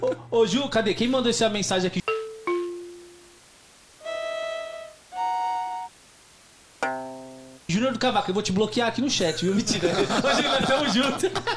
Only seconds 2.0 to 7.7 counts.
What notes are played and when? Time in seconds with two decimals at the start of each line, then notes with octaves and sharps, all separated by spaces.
2.08 A4
2.47 F4
4.02 D#5 E5
5.13 F#5 A#5
6.83 C3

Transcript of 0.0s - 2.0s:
Ô, ô, Ju, cadê? Quem mandou essa mensagem aqui?